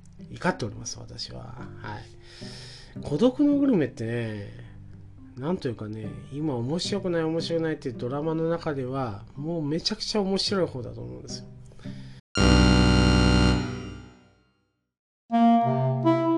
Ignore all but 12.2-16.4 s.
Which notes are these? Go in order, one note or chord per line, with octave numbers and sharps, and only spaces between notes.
B1 G2 F6
A#3
C3
E4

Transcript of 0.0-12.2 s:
怒っております、私は。はい。孤独のグルメってね、なんというかね、今面白くない面白くないっていうドラマの中では、もうめちゃくちゃ面白い方だと思うんですよ。